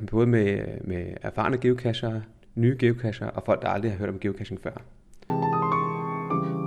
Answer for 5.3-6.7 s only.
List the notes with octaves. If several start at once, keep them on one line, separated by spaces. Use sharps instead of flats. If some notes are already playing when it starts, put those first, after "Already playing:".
Already playing: C3 E3 G#3 A5
A5
D#6
C6
C#6
C#3 E3 G3 D6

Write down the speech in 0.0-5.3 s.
Både med, med erfarne geocacher, nye geocacher og folk, der aldrig har hørt om geocaching før.